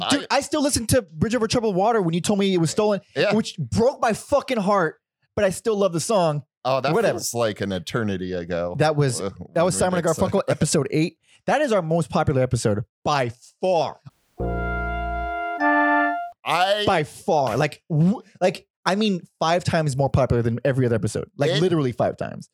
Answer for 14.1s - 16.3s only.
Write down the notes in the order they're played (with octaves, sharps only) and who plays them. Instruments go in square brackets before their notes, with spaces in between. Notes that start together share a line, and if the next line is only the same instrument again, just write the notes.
[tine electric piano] A#1 [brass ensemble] E4 G#4 F5
[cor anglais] D4 [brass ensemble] F5 [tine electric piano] G5 [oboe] A5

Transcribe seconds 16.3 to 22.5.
I By far. Like w- like I mean 5 times more popular than every other episode. Like It- literally 5 times.